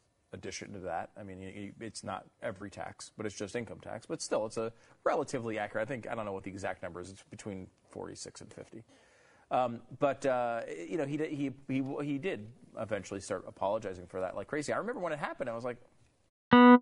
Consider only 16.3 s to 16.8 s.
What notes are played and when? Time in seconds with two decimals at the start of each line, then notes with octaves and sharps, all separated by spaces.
16.53 B3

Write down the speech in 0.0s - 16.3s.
addition to that. I mean, it's not every tax, but it's just income tax. But still, it's a relatively accurate. I think I don't know what the exact number is. It's between 46 and 50. Um, but uh, you know, he, he he he did eventually start apologizing for that like crazy. I remember when it happened. I was like,